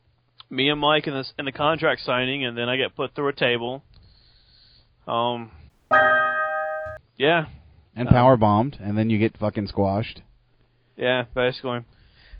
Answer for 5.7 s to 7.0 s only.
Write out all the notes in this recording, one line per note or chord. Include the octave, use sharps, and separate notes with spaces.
D#5 G5 D#6 G6 G#6 A#6